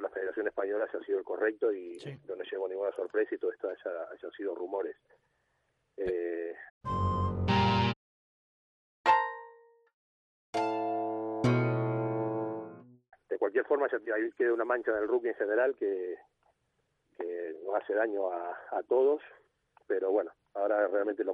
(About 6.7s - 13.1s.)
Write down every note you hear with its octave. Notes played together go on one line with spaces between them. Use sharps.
F#1 F2 C6
A#2 G3 A#5
A#4 C5 A5 A#5
A2 F5 A5
B2 F3 G#3 C#4